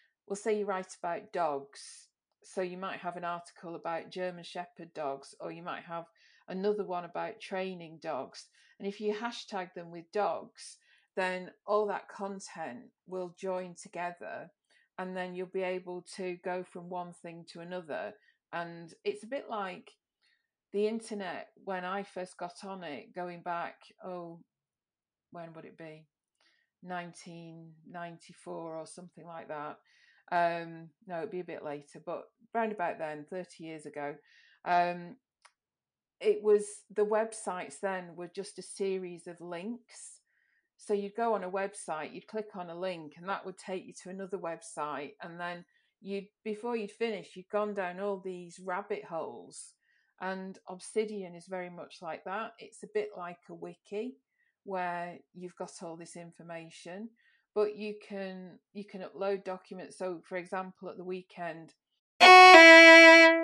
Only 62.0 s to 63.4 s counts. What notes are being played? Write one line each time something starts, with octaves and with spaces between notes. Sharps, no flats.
F#4
E4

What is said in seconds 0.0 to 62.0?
well, say you write about dogs. So you might have an article about German Shepherd dogs, or you might have another one about training dogs. And if you hashtag them with dogs, then all that content will join together and then you'll be able to go from one thing to another. And it's a bit like the internet when I first got on it, going back, oh, when would it be? 1994 or something like that. Um, no, it'd be a bit later, but round about then, 30 years ago. Um, it was the websites then were just a series of links so you'd go on a website, you'd click on a link, and that would take you to another website, and then you'd before you'd finish, you'd gone down all these rabbit holes. And Obsidian is very much like that. It's a bit like a wiki where you've got all this information, but you can you can upload documents. So, for example, at the weekend,